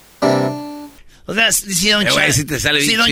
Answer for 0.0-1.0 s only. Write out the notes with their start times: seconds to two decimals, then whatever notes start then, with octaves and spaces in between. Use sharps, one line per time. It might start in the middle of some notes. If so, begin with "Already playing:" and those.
0.22 C3 E3 G3 A#3 D4